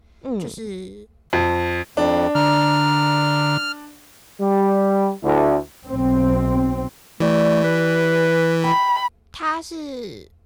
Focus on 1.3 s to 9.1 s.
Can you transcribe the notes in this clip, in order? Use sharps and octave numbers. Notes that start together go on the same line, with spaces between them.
F2
F2 D4
D3 A#5 F6
G3
D2 E4
B1 C4
E3 A3 G4 D5
B4
G5 B5